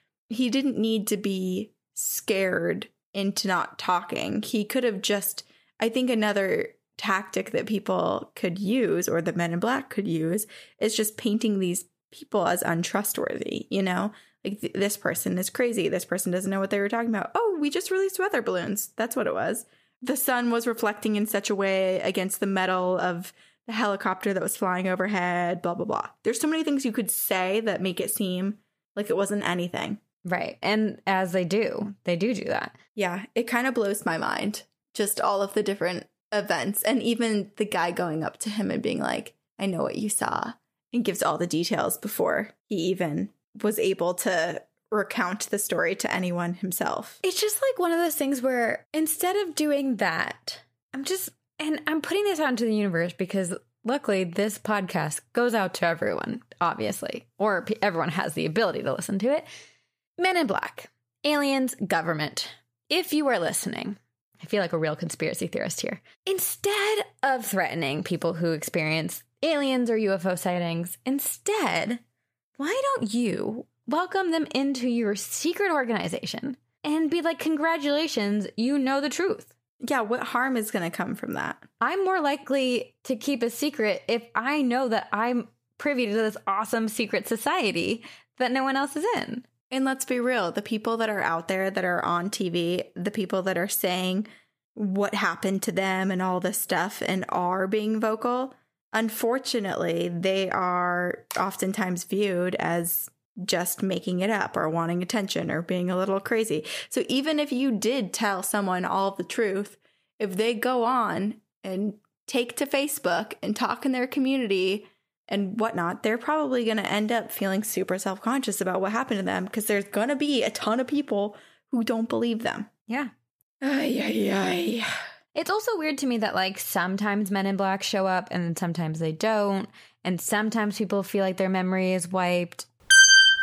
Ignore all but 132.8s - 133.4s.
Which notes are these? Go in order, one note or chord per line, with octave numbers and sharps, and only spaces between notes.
G6